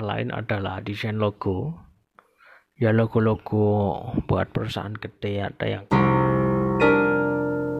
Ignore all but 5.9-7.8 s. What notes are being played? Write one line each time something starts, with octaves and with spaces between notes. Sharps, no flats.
F1 C2 G4 G#4
D4 G#4 A#4 D5 B6 D#7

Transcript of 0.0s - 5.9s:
lain adalah desain logo. Ya logo-logo buat perusahaan gede ada yang